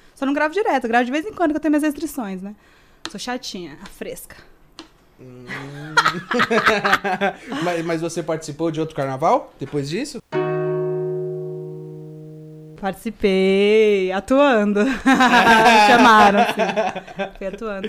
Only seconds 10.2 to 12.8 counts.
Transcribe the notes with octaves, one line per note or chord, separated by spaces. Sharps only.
D#3 F#4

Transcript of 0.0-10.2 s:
Só não gravo direto, eu gravo de vez em quando, que eu tenho minhas restrições, né? Sou chatinha, a fresca. mas, mas você participou de outro carnaval depois disso?